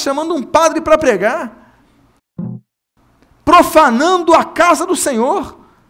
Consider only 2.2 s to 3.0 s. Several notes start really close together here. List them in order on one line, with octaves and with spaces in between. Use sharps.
F3 G#3 B2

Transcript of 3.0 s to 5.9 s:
profanando a casa do Senhor,